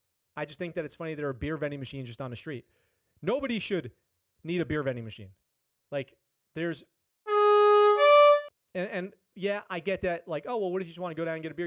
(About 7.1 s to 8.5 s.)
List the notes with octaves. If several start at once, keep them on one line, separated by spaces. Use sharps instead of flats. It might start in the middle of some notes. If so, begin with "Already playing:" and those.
G#4
D5